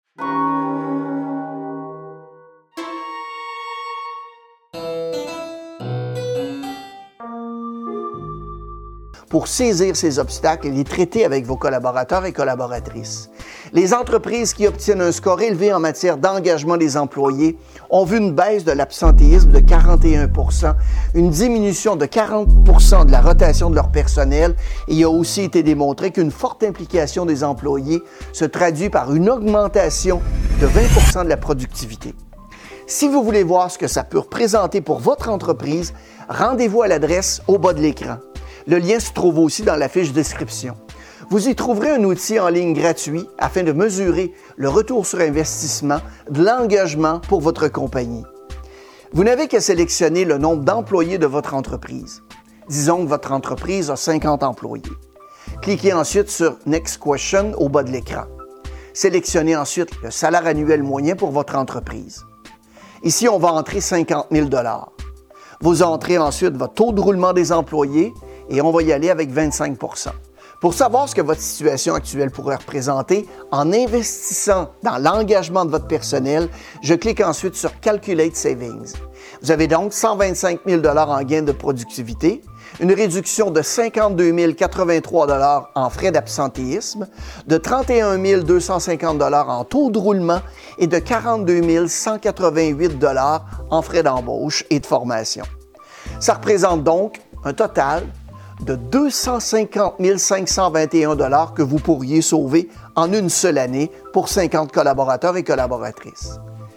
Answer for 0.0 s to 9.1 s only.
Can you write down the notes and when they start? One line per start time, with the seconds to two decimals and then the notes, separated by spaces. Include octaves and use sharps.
0.18 D#3 C#4 G4 B4 A#5 C#6
2.77 E4 A#4 C5 A5 A#5 C#6
4.74 E3
5.13 D4
5.27 E4
5.80 B1
6.15 B4
6.35 C#3
6.63 G4
7.20 A#3 D6
7.87 F4 G#4
8.14 G#1